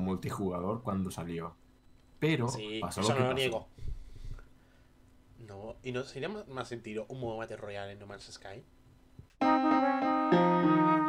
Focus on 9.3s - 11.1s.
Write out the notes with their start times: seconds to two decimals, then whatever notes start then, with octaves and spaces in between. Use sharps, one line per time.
9.41 C4 D#4
9.61 D#4
9.71 C4
9.81 C#4
10.02 C4 D#4
10.32 F3
10.63 D#3